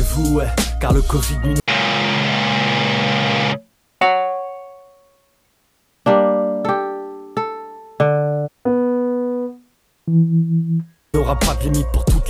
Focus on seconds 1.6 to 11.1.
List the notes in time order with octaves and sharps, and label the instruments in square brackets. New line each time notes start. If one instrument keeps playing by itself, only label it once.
[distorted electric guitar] C#2 A#2
[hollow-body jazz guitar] C#5 F#5
[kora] G3 A#3 D4
G4 A4
A4
D3
[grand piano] B3
[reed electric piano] E3